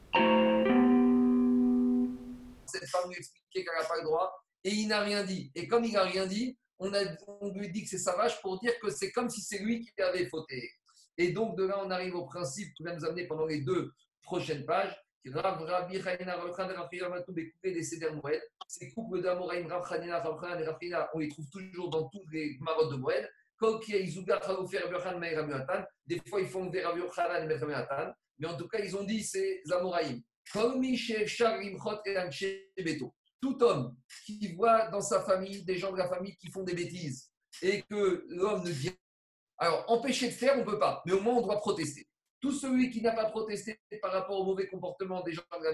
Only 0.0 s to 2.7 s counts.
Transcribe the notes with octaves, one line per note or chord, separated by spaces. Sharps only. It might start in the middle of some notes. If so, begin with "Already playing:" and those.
A3 E4 F#4 C5 A#5
B3 G4